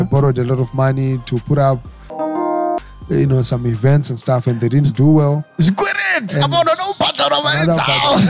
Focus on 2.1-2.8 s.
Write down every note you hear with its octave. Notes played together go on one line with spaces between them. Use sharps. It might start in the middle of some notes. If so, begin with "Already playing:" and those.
Already playing: D#3 G3 B3
D#4
F4